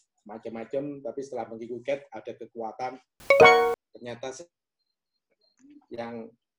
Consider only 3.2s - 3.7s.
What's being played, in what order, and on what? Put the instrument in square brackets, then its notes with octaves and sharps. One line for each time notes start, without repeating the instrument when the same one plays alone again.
[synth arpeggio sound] C#5
[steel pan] A#4 F#5 C#6 [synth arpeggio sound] D#5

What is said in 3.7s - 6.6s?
Ternyata yang